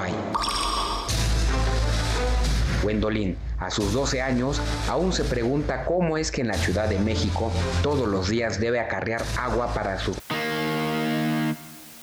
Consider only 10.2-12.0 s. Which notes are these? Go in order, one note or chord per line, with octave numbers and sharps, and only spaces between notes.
D#3 A#3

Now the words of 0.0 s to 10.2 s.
hay. Gwendolyn, a sus 12 años, aún se pregunta cómo es que en la Ciudad de México todos los días debe acarrear agua para sus